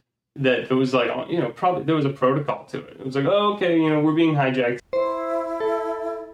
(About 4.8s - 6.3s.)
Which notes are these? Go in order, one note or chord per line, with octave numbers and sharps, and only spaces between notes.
E4 C5
A4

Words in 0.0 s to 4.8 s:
that there was like, you know, probably there was a protocol to it. It was like, oh, okay, you know, we're being hijacked